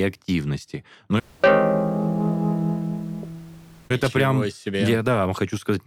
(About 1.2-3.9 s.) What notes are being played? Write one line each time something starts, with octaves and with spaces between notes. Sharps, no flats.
D#3 E3 G#3 C4 G4 C#5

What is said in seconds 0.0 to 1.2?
активности. Но